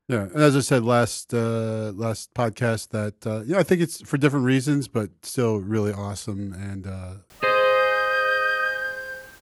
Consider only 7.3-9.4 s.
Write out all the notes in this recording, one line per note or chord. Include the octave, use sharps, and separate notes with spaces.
G#4 C5 D#5 G6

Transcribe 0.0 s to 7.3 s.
Yeah, and as I said last uh, last podcast, that uh, yeah, I think it's for different reasons, but still really awesome, and uh,